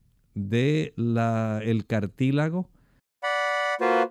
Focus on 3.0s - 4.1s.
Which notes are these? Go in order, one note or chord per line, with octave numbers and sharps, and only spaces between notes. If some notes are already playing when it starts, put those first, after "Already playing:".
D5 F#5 B5
A#3 F4 F#4 B4 C5